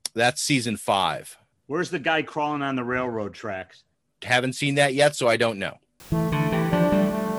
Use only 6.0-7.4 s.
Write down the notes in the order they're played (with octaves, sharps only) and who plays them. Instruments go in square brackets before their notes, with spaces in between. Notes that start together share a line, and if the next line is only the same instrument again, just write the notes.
[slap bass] E3 [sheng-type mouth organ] A3
[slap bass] D3 [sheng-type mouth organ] A3
[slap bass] E3 [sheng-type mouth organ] G4
[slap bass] F3 [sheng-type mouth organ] D4
[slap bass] G3 [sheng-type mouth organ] A3
[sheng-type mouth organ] A3